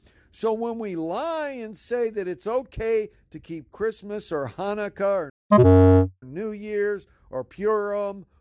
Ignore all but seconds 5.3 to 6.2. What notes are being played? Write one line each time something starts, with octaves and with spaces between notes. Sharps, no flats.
G#3
B2
F#2